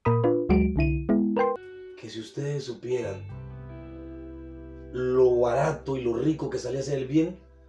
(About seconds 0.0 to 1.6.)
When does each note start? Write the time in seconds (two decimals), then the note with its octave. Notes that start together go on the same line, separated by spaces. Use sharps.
0.05 A#2 A#4 B5 D#6
0.24 D4 F4 B4
0.49 D2 F#3 G#3 F#4 D7
0.76 C2 D3 E4 D#7
1.09 G#3 B3 E4
1.37 A#4 B4 G5 C6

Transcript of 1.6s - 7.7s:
Que si ustedes supieran lo barato y lo rico que sale hacer el bien,